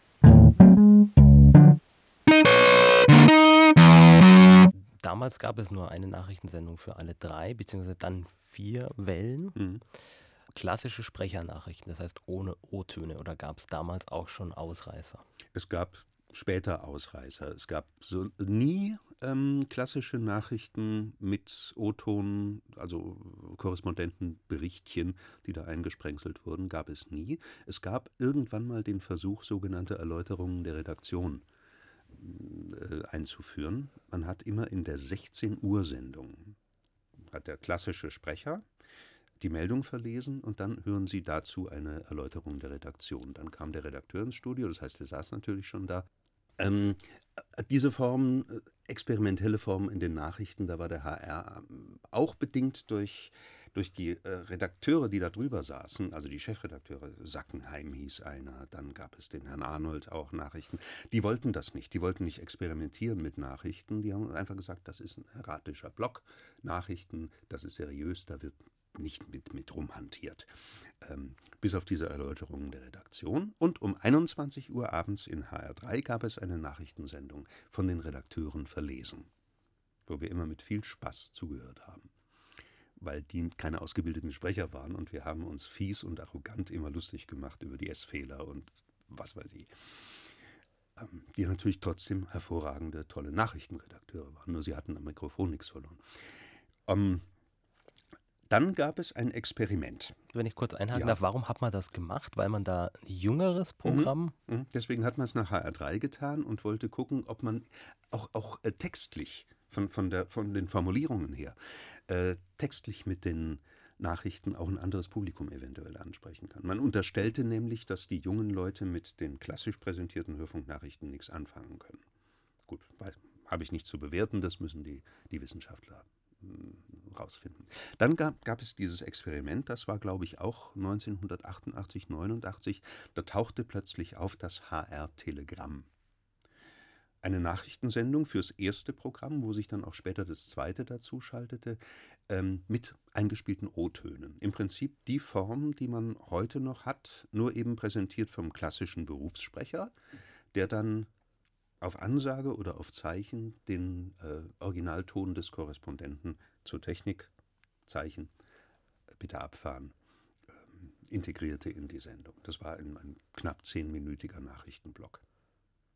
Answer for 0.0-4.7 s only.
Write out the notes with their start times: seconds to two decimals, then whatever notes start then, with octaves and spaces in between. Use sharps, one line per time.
0.24 D#2 A2 D3
0.60 F#3 A3 A#3 C4
0.77 G#3
1.17 C#2
1.54 D3 F3 F#3 D4
2.28 D#4 D#5
2.45 B4 C#5
3.09 D3 A#3
3.28 D#4
3.77 E2
4.21 F#2 F#3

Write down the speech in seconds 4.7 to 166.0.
damals gab es nur eine Nachrichtensendung für alle drei, beziehungsweise dann vier Wellen. Mhm. Klassische Sprechernachrichten, das heißt ohne O-Töne, oder gab es damals auch schon Ausreißer? Es gab später Ausreißer. Es gab so nie ähm, klassische Nachrichten mit O-Ton, also Korrespondentenberichtchen, die da eingesprengselt wurden, gab es nie. Es gab irgendwann mal den Versuch, sogenannte Erläuterungen der Redaktion einzuführen. Man hat immer in der 16 Uhr Sendung hat der klassische Sprecher die Meldung verlesen und dann hören Sie dazu eine Erläuterung der Redaktion. Dann kam der Redakteur ins Studio, das heißt, er saß natürlich schon da ähm, diese Formen, äh, experimentelle Formen in den Nachrichten, da war der HR ähm, auch bedingt durch, durch die äh, Redakteure, die da drüber saßen, also die Chefredakteure, Sackenheim hieß einer, dann gab es den Herrn Arnold auch Nachrichten. Die wollten das nicht, die wollten nicht experimentieren mit Nachrichten, die haben einfach gesagt, das ist ein erratischer Block, Nachrichten, das ist seriös, da wird nicht mit, mit rumhantiert. Ähm, bis auf diese Erläuterungen der Redaktion. Und um 21 Uhr abends in HR3 gab es eine Nachrichtensendung von den Redakteuren verlesen, wo wir immer mit viel Spaß zugehört haben. Weil die keine ausgebildeten Sprecher waren und wir haben uns fies und arrogant immer lustig gemacht über die S-Fehler und was weiß ich ähm, die natürlich trotzdem hervorragende, tolle Nachrichtenredakteure waren. Nur sie hatten am Mikrofon nichts verloren. Ähm, dann gab es ein Experiment. Wenn ich kurz einhaken ja. darf, warum hat man das gemacht? Weil man da ein jüngeres Programm. Mhm. Mhm. Deswegen hat man es nach HR3 getan und wollte gucken, ob man auch, auch äh, textlich, von, von, der, von den Formulierungen her, äh, textlich mit den Nachrichten auch ein anderes Publikum eventuell ansprechen kann. Man unterstellte nämlich, dass die jungen Leute mit den klassisch präsentierten Hörfunknachrichten nichts anfangen können. Gut, habe ich nicht zu bewerten, das müssen die, die Wissenschaftler rausfinden. Dann gab, gab es dieses Experiment, das war, glaube ich, auch 1988, 89. Da tauchte plötzlich auf das HR-Telegramm. Eine Nachrichtensendung fürs erste Programm, wo sich dann auch später das zweite dazu schaltete, ähm, mit eingespielten O-Tönen. Im Prinzip die Form, die man heute noch hat, nur eben präsentiert vom klassischen Berufssprecher, der dann auf Ansage oder auf Zeichen den äh, Originalton des Korrespondenten zur Technik, Zeichen, äh, bitte abfahren, äh, integrierte in die Sendung. Das war ein, ein knapp zehnminütiger Nachrichtenblock.